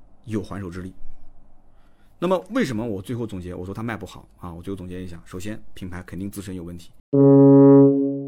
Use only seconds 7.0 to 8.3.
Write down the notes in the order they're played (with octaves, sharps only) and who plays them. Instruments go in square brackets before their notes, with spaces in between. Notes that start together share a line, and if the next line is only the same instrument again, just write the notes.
[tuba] C#3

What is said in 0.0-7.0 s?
有还手之力？那么为什么我最后总结我说它卖不好啊？我最后总结一下：首先，品牌肯定自身有问题，